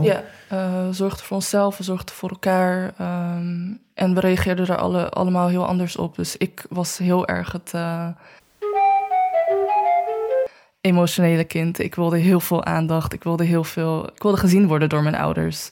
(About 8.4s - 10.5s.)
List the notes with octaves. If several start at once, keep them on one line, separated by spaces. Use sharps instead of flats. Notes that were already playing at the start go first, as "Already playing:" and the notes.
G#4
G5
F#5
E5
G4
G#5
F5
A4
C5